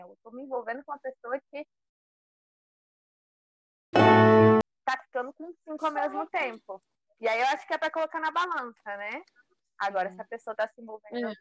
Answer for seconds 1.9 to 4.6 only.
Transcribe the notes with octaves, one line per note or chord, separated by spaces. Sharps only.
A2 A3 F#4 A4